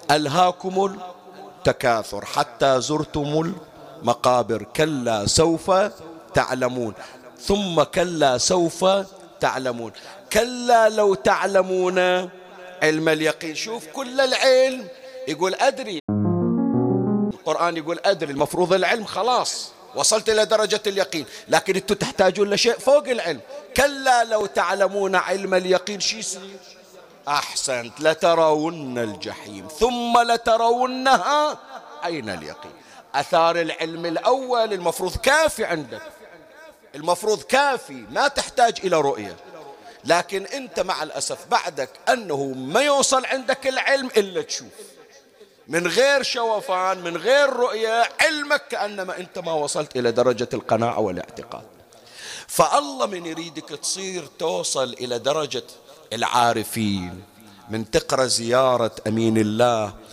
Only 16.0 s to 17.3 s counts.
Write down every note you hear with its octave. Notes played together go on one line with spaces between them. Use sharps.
G#2
F3
A#3
C#4
B2
G3
G#3